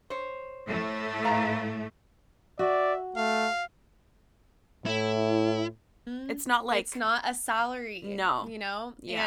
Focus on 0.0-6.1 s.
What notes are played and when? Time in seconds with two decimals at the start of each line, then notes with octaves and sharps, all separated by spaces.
0.10 C5 C#5
0.68 A2 A3
1.24 B4 F5 A#5
2.59 F#4 D5 E5
3.16 A3 F5
4.86 A2 E4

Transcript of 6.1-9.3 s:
Mm-hmm. It's not like it's not a salary. No. You know? Yeah.